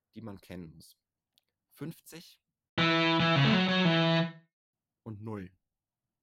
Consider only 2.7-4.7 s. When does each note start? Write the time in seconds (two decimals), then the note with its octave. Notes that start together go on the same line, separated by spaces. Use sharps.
2.78 E3
3.20 E3
3.36 C#3
3.45 A3
3.52 F#3
3.69 F#3
3.85 E3